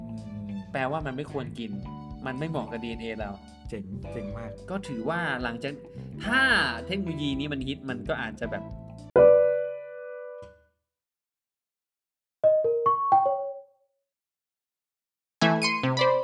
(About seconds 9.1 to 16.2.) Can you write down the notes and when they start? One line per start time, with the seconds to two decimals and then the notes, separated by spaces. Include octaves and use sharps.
9.16 B4 D5
12.44 D#5
12.64 A#4
12.86 C#6
13.12 G5
13.26 C#5
15.41 E3 A3 E5 G#5
15.62 C6 C#7 D#7
15.83 C3
15.97 C5 D5 B5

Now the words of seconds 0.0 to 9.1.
อืมแปลว่ามันไม่ควรกิน มันไม่เหมาะกับ DNA เรา เจ๋งเจ๋งมาก ก็ถือว่าหลังจากถ้าเทคโนโลยีนี้มันฮิตมันก็อาจจะแบบ